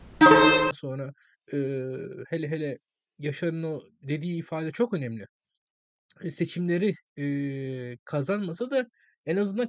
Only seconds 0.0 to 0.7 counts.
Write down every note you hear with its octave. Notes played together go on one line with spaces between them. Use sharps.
D#4
C5
A4
C5